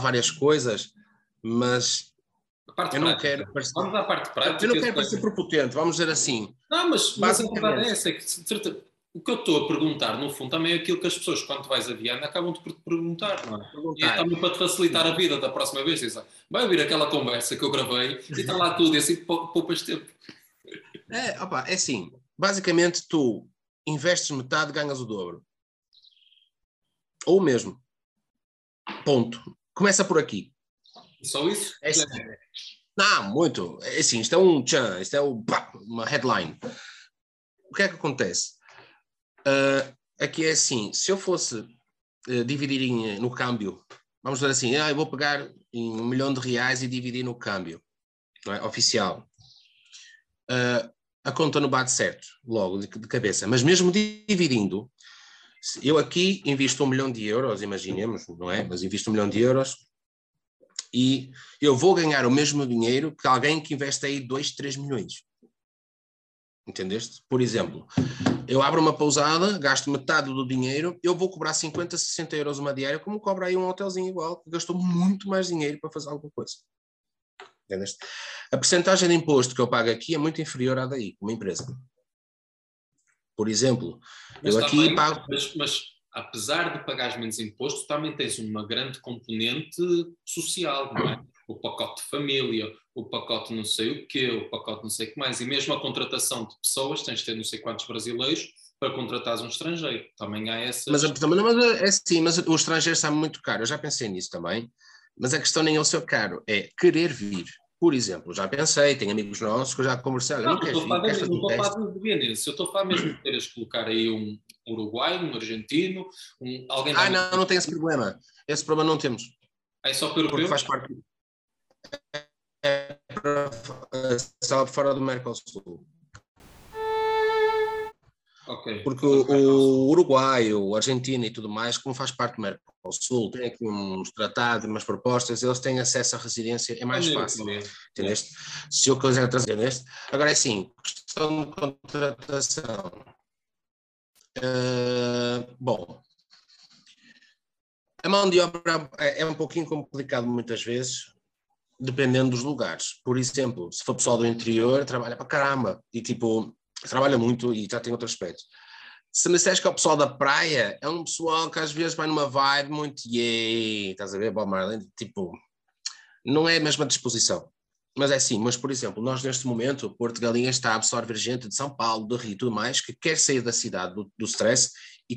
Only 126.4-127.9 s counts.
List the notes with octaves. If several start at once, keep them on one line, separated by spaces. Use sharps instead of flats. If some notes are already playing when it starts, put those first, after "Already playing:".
A4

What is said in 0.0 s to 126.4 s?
várias coisas, mas parte eu não quero parecer... Vamos à parte prática. Eu não quero parecer prepotente, vamos dizer assim. Não, mas, mas a verdade é essa, é que o que eu estou a perguntar, no fundo, também é aquilo que as pessoas, quando vais a Viana, acabam de perguntar, não é? Perguntar. E é também para te facilitar a vida da próxima vez, dizem, vai ouvir aquela conversa que eu gravei e está lá tudo, e assim poupas tempo. É, opa, é assim, basicamente tu investes metade, ganhas o dobro. Ou mesmo. Ponto. Começa por aqui. Só isso? É, assim, não, muito. É assim, isto é um tchan, isto é um, uma headline. O que é que acontece? Uh, aqui é assim, se eu fosse uh, dividir em, no câmbio, vamos dizer assim, ah, eu vou pegar em um milhão de reais e dividir no câmbio, é? oficial. Uh, a conta não bate certo, logo, de, de, cabeça. Mas mesmo dividindo, eu aqui invisto um milhão de euros, imaginemos, não é? Mas invisto um milhão de euros, e eu vou ganhar o mesmo dinheiro que alguém que investe aí 2, 3 milhões. Entendeste? Por exemplo, eu abro uma pousada, gasto metade do dinheiro, eu vou cobrar 50, 60 euros uma diária, como cobra aí um hotelzinho igual, que gastou muito mais dinheiro para fazer alguma coisa. Entendeste? A percentagem de imposto que eu pago aqui é muito inferior à daí, uma empresa. Por exemplo, mas eu aqui pago. Mas, mas apesar de pagares menos imposto, também tens uma grande componente social, não é? O pacote de família, o pacote não sei o quê, o pacote não sei o que mais, e mesmo a contratação de pessoas, tens de ter não sei quantos brasileiros para contratares um estrangeiro. Também há essa. Mas, mas é sim, mas o estrangeiro está muito caro, eu já pensei nisso também, mas a questão nem é o seu caro, é querer vir. Por exemplo, já pensei, tenho amigos nossos que eu já conversei. Não, não, estou a falar de eu estou a falar mesmo de teres colocar aí um, uruguai, um argentino, um, alguém... Ah, não, não tem esse problema. Esse problema não temos. É só para Porque faz parte... É para, fora do Mercosul.